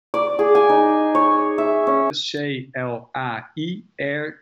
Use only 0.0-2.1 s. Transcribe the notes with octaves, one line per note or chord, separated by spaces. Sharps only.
D5
G#4
G#5
D#4
C#5
E5
C#4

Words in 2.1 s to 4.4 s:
C-L-A-I-R-I-F